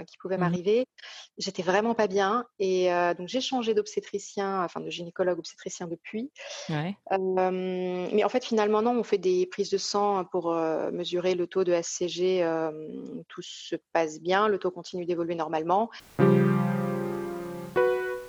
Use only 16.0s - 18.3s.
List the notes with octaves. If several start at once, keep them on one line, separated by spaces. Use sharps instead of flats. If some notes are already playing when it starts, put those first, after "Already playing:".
C#3 F3 G3 G4
F#4 B4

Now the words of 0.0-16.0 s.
qui pouvait mmh m'arriver. J'étais vraiment pas bien et donc j'ai changé d'obstétricien, enfin de gynécologue obstétricien depuis. Ouais. mais en fait, finalement non, on fait des prises de sang pour mesurer le taux de SCG. tout se passe bien, le taux continue d'évoluer normalement.